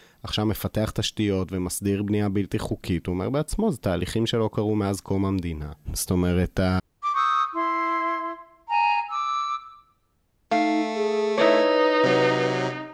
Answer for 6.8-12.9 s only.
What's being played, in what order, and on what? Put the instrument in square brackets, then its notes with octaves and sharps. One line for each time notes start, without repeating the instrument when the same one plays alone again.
[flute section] D6
C#6 D#6 E6 G6
E4 C6
G#5 A#5
D6 E6
[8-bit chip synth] A3 [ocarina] D#4 [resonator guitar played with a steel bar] F5
[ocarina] G#4
[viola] D#4 [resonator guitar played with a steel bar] E4 C#5 [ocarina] B4
[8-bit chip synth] C3 F#3